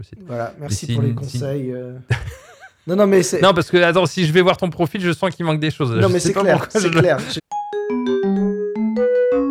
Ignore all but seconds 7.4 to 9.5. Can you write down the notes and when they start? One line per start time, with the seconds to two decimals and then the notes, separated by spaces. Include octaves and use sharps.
7.52 G#5
7.73 G#4
7.90 B3
8.07 G4
8.23 G3
8.36 G#4
8.76 A3
8.96 B4
9.15 B4
9.32 C#4